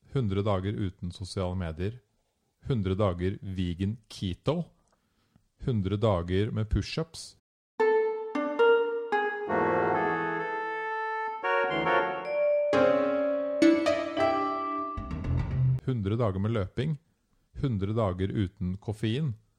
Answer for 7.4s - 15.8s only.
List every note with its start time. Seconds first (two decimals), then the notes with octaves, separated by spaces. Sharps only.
7.80 A4
8.35 D4
8.59 A#4
9.12 G#4
9.48 E2 G#2 F3 A3 A#3 F#4
9.93 E3 G#4 A4
10.38 A4
11.43 F#4 A#4 C#5
11.70 D2 E3 C6
11.85 F3 F#4 A4 A#4 C#5
12.25 D5
12.73 C#3 C4 C#4 G#4
13.62 D4 E4 C#7
13.86 E4 D5 D#5
14.17 D4 E4 G4 E5 D6
14.97 C4
15.11 D#2
15.24 E1
15.37 C4 D#4
15.51 C3